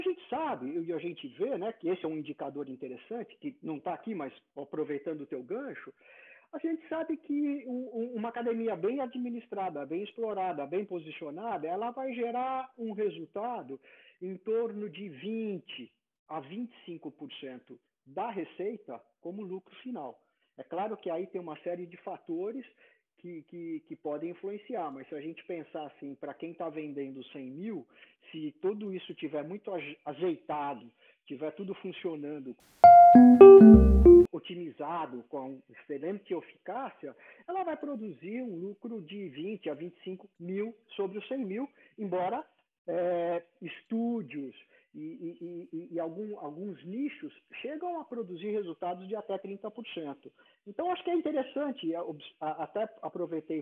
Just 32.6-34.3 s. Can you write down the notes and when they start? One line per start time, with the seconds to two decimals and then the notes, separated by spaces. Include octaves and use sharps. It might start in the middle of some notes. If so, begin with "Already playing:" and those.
32.84 F5
33.15 B3
33.41 G4
33.61 A3
33.74 C2
34.06 F4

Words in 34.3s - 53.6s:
otimizado, com excelente eficácia, ela vai produzir um lucro de 20 a 25 mil sobre os 100 mil, embora é, estúdios e, e, e, algum, alguns nichos chegam a produzir resultados de até 30%. Então, acho que é interessante, até aproveitei